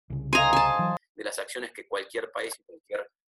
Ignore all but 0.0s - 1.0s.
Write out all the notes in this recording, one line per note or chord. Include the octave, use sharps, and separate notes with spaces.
C2 C#3
C5 D#5 F5 G#5 A#5
G#5 A5
E3 F#3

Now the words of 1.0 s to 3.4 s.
de las acciones que cualquier país y cualquier